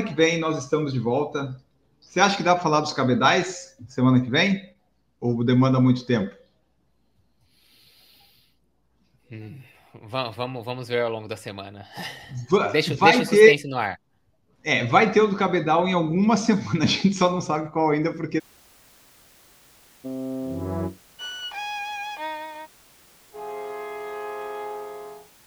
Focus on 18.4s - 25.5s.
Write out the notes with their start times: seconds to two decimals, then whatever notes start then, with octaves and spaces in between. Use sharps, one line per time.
20.04 C3
20.44 F#2 E3
21.20 F#6
21.54 G#5
22.19 D#4
23.35 F2 C3 F3 G#4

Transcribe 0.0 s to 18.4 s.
que vem nós estamos de volta. Você acha que dá para falar dos cabedais semana que vem? Ou demanda muito tempo? Hum, vamos, vamos ver ao longo da semana. Va deixa, deixa o suspense ter... no ar. É, vai ter o do Cabedal em alguma semana, a gente só não sabe qual ainda, porque